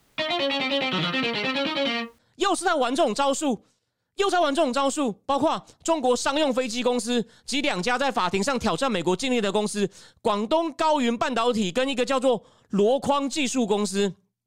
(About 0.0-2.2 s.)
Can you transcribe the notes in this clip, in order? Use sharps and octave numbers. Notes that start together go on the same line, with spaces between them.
D#4
F4
C#4
C#4
C4
C#4
C4
F#3
D#3
F3
C4
A#3
G#3
C4
C#4
D#4
C#4
A#3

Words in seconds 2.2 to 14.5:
又是在玩这种招数，又在玩这种招数。包括中国商用飞机公司及两家在法庭上挑战美国禁令的公司——广东高云半导体跟一个叫做箩筐技术公司。